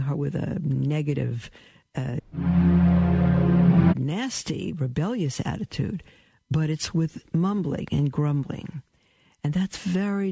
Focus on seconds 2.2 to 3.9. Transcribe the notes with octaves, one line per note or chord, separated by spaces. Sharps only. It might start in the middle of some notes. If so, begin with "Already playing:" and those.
E2 C#3 F3
F2 C3 E3 G3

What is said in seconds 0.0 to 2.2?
her with a negative, uh,